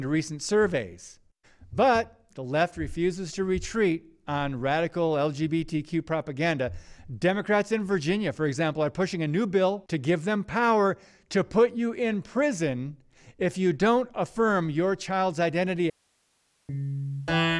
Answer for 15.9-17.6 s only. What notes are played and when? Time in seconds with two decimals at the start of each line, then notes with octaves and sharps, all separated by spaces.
16.69 C#3
17.28 G1 E3 D5 G5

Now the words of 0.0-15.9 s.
to recent surveys. But the left refuses to retreat on radical LGBTQ propaganda. Democrats in Virginia, for example, are pushing a new bill to give them power to put you in prison if you don't affirm your child's identity